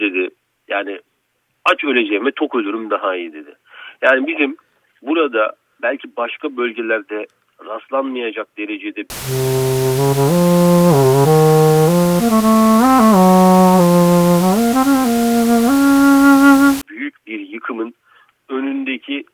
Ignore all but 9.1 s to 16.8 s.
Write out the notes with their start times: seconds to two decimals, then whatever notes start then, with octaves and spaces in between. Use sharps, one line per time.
9.19 C3
9.99 C#3
10.14 C#3
10.31 F3
10.94 C#3
11.04 C3
11.15 C#3
11.25 D#3
11.89 F3
12.20 A#3
12.30 A3
12.42 A3
12.84 C4
13.00 A3
13.15 F#3
13.79 F3
14.42 F#3
14.58 A#3
14.74 C4
14.84 C#4
14.95 C4
15.05 A#3
15.69 C#4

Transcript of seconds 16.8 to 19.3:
büyük bir yıkımın önündeki